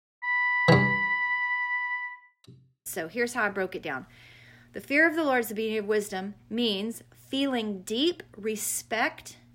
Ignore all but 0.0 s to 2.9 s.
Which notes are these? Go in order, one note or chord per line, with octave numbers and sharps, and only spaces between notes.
B5
G2 E3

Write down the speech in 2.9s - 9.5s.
So here's how I broke it down. The fear of the Lord is the beginning of wisdom means feeling deep respect